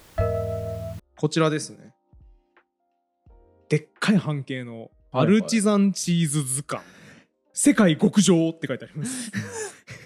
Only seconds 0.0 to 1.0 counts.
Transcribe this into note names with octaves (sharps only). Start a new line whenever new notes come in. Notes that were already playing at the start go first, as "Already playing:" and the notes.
E2 G#2 A#4 D#5 E5